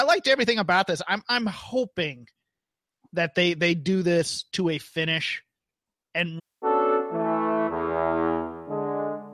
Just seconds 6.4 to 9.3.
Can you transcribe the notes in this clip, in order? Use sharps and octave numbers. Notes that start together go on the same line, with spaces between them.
B3 C#4 D4 F#4 A4
E3 A3
E2
D3 G#3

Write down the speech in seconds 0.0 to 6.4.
I liked everything about this. I'm I'm hoping that they they do this to a finish and